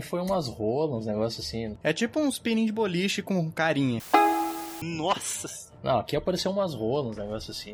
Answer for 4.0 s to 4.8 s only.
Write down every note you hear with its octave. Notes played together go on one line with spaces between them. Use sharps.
E4 G#4